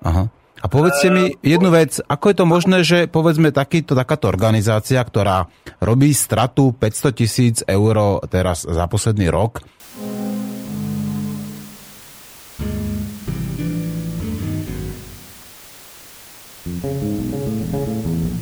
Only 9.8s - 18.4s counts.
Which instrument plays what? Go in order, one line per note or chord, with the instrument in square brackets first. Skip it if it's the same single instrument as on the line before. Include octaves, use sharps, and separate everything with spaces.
[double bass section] B2 G#3 C4
G1 D3 G#3
[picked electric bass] D2 G2 A#2 G#3
G#1 C3 E3 G3
A1 E3 F3 D4
E2 G2 G#3 A3
G2 B2 D#3
G#1 F#2 B2
[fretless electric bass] F2
C#3
G#2
B1
C#3
A2
E1
C#3
A2
E2
A#1